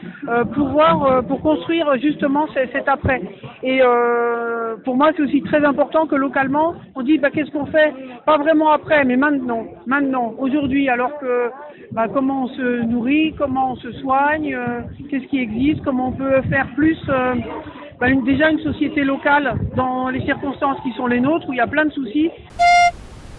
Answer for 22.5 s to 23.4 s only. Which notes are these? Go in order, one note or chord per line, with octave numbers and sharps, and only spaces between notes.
F5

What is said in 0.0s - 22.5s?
euh, pour voir, euh, pour construire justement ce- cet après. Et euh, pour moi, c'est aussi très important que localement, on dit bah, qu'est-ce qu'on fait, pas vraiment après, mais maintenant, maintenant, aujourd'hui, alors que bah, comment on se nourrit, comment on se soigne, qu'est-ce qui existe, comment on peut faire plus. bah, déjà une société locale dans les circonstances qui sont les nôtres, où il y a plein de soucis,